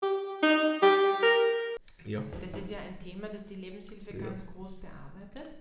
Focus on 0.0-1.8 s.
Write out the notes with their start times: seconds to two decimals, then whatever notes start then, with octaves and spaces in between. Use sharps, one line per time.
0.02 G4
0.42 D#4
0.82 G4
1.22 A#4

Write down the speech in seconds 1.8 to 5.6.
Ja. Das ist ja ein Thema, das die Lebenshilfe Ja. ganz groß bearbeitet.